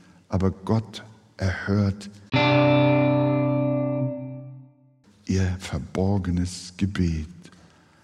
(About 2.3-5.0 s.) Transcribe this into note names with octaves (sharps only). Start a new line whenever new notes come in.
C3 D4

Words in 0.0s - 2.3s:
aber Gott erhört